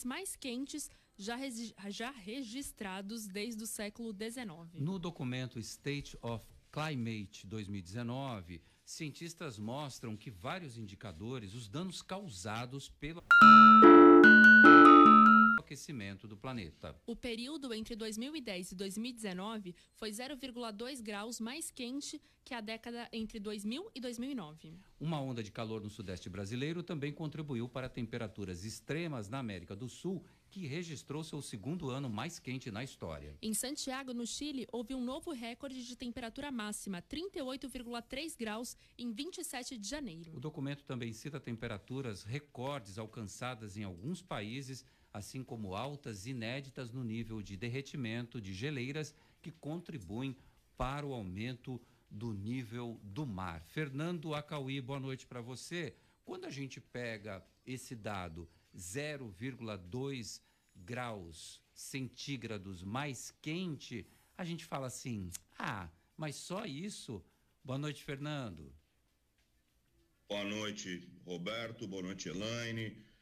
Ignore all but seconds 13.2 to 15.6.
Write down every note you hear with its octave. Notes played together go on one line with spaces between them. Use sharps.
F6
A3 E6
D4 F4 A4
A3 F#6
F#6
D4 F4 A4 E6
D#6
A3 E6
F6